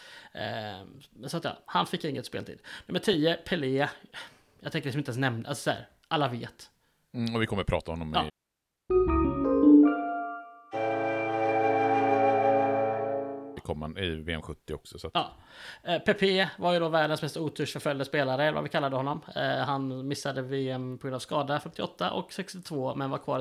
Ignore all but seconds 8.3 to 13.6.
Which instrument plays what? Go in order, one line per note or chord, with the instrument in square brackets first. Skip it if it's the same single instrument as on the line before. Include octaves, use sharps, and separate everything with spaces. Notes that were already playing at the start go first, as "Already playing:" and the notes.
[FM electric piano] A1 F#4 D#6
G1 C#2 E4 A#5 D6 D#6
C#4
G#4 A#4 C5
D4 A4 B4
F5 D6 F6
[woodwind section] A2 C#3 [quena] G5